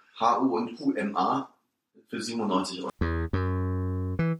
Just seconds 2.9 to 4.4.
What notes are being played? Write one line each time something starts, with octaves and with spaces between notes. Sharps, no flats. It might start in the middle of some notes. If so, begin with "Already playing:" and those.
E2
F#2
E3